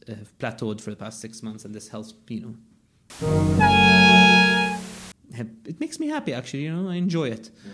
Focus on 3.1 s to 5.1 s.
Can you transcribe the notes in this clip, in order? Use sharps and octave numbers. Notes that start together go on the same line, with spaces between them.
F#1 F#2 D#3
F#3 A3 A#4 G#5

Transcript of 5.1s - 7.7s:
it makes me happy. Actually, you know, I enjoy it.